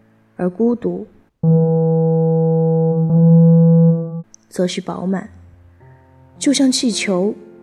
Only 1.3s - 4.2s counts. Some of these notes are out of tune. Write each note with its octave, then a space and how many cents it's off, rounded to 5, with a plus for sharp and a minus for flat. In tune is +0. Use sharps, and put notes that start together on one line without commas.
E3 -25
E3 +10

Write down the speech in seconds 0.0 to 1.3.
而孤独